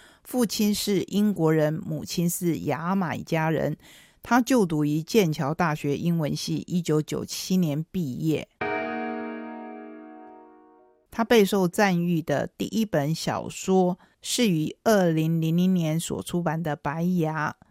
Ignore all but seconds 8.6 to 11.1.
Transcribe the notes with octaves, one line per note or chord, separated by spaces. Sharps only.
A#3 D#4 F#4 G#4 A#4 E5 F#5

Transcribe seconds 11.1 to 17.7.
他备受赞誉的第一本小说是于二零零零年所出版的《白牙》，